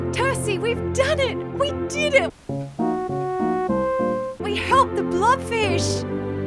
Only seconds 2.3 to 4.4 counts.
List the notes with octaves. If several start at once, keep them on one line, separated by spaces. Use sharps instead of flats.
C#3
F3 A#3 D#4 F#4
C#3 F#4
F3 A#3 D#4
C2 C5
A#2 G3 A#3 D4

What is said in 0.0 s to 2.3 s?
Tursi, we've done it! We did it!